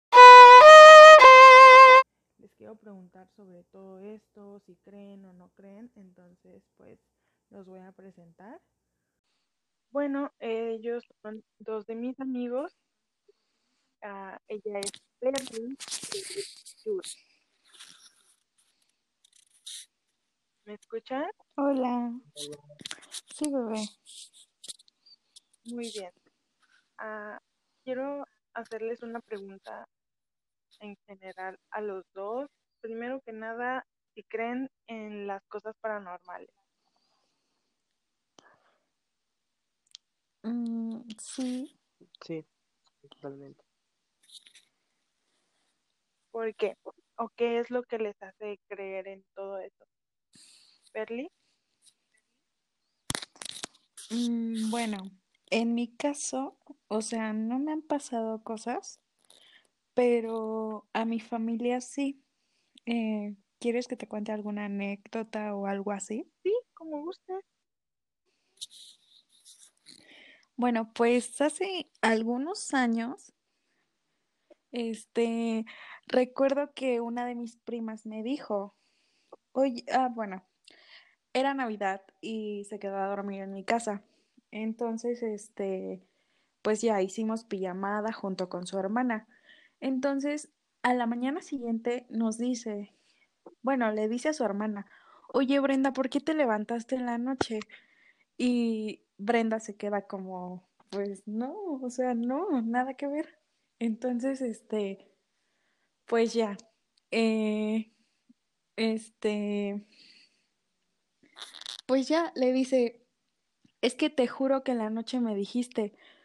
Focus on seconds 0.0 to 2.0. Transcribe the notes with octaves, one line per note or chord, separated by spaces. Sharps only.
B4
D#5
C5